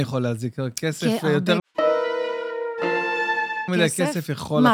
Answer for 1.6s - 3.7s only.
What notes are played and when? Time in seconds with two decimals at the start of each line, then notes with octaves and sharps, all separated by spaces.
1.78 E4 A#4 B4 D#5
2.82 F3 F4 C5 A5